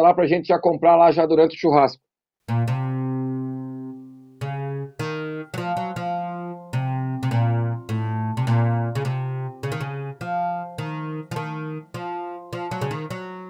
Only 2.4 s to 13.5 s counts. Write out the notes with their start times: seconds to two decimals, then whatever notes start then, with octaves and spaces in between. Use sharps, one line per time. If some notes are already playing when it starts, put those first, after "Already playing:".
2.48 A#2
2.68 C3
4.41 C#3
4.99 D#3
5.54 F#3
5.58 F3
5.77 F#3
5.96 F3
6.73 C3
7.23 C3
7.31 A#2
7.89 A2
8.37 C3
8.47 A#2
8.95 C#3
9.05 C3
9.63 C#3
9.72 D#3
9.81 C#3
10.21 F3
10.78 D#3
11.31 F3
11.36 D#3
11.94 F3
12.53 F3
12.71 F#3
12.81 C#3
12.91 D#3
13.10 F#3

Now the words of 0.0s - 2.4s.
lá para a gente já comprar lá já durante o churrasco.